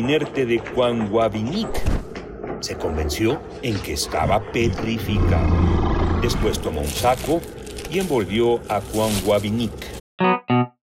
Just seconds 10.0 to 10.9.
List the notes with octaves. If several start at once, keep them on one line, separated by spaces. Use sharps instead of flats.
F#3 B3
B2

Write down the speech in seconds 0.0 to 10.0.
inerte de Juan Guavinik Se convenció en que estaba petrificado. Después tomó un saco y envolvió a Juan Guavinic.